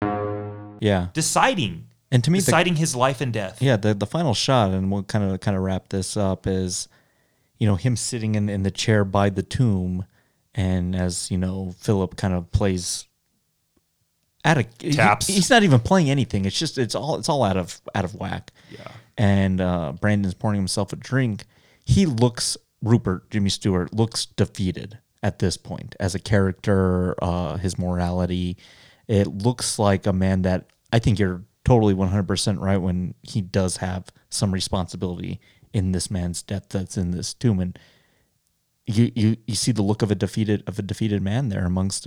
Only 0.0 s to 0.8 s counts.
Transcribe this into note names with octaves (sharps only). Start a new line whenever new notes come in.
G#2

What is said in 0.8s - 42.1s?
Yeah. deciding and to me, the, deciding his life and death. yeah, the the final shot, and we'll kind of kind of wrap this up is, you know, him sitting in in the chair by the tomb, and as you know, Philip kind of plays. Out of he- Taps. he's not even playing anything. It's just it's all it's all out of out of whack. Yeah. And uh, Brandon's pouring himself a drink. He looks Rupert Jimmy Stewart looks defeated at this point as a character. Uh, his morality. It looks like a man that I think you're totally 100% right when he does have some responsibility in this man's death that's in this tomb and you, you you see the look of a defeated of a defeated man there amongst